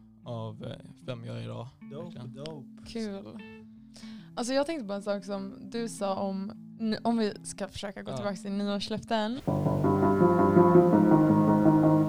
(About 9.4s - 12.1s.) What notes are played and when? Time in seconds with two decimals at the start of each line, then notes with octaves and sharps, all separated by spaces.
9.47 G1
9.66 G1
9.84 G2
10.02 G2
10.20 F3
10.39 G2
10.56 F3
10.75 F3
10.93 G#2
11.11 D#3
11.29 G#2
11.48 G#2
11.65 D#3
11.83 D#3